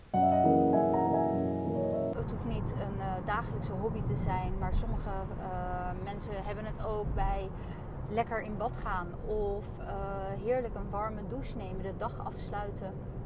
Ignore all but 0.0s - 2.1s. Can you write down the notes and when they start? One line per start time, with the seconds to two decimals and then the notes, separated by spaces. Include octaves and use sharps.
0.14 F#2 F#5
0.22 E5
0.31 D#5 F#5
0.44 C#3 E3 A#3
0.73 F#2 E5 G#5
0.93 F#5 A#5
1.04 C#3 E3 A#3
1.13 E5 G#5
1.33 F#2
1.63 C#3 E3 A#3
1.75 C#5
1.83 D#5
1.93 C#5 E5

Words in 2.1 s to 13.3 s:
hoeft niet een uh, dagelijkse hobby te zijn, maar sommige uh, mensen hebben het ook bij lekker in bad gaan of uh, heerlijk een warme douche nemen, de dag afsluiten